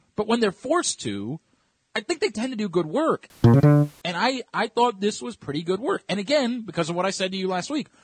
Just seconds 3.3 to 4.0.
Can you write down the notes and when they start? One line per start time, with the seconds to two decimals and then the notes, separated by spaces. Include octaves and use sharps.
3.44 A#2
3.54 C#3
3.63 D3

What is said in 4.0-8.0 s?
And I, I thought this was pretty good work. And again, because of what I said to you last week,